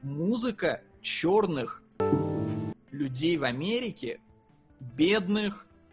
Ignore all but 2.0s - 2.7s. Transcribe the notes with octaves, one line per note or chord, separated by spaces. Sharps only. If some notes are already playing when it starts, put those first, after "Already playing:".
Already playing: G2 G3 A4
D#3
A2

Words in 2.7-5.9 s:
людей в Америке, бедных,